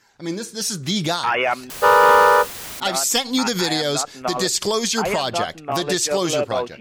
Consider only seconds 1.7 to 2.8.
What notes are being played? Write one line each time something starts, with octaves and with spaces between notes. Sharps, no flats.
G#4 A#4 B4 D5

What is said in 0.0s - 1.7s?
I mean, this this is the guy. I am.